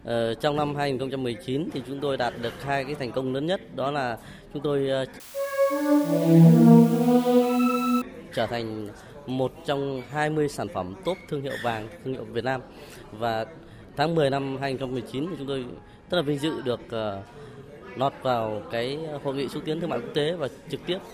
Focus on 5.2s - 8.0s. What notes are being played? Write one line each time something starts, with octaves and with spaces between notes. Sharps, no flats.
C#5
D4
E3
A#3
B3
E6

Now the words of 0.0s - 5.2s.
trong năm 2019 thì chúng tôi đạt được hai cái thành công lớn nhất đó là chúng tôi